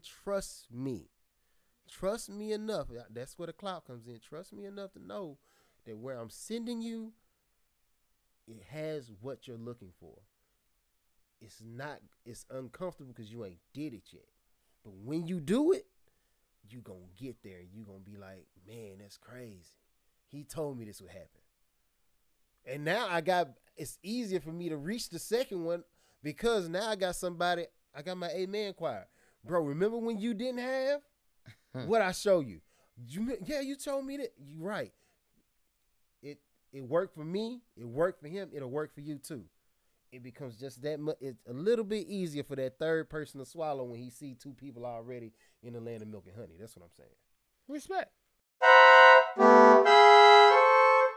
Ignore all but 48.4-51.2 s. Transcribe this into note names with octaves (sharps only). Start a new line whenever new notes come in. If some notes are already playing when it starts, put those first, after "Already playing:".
C5 E5 F#5 A#5 B5
A3 B3 G4
G#4 F5 B5 E6 G6
A4 C5 C#6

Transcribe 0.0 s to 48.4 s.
trust me. Trust me enough. That's where the clout comes in. Trust me enough to know that where I'm sending you, it has what you're looking for. It's not. It's uncomfortable because you ain't did it yet. But when you do it, you gonna get there and you gonna be like, man, that's crazy. He told me this would happen. And now I got it's easier for me to reach the second one because now I got somebody, I got my amen choir. Bro, remember when you didn't have? what I show you? You yeah, you told me that. You right. It worked for me. It worked for him. It'll work for you too. It becomes just that much. It's a little bit easier for that third person to swallow when he see two people already in the land of milk and honey. That's what I'm saying. Respect.